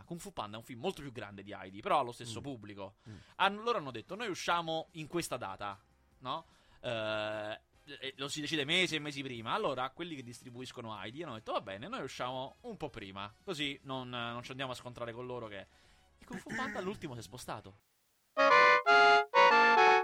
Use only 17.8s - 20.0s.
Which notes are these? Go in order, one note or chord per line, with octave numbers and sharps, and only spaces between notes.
C#4 D#5
B4 D5 C6
G#4 F5
B4 C#5 A#5
A#3 A5
F#4 A4 G#5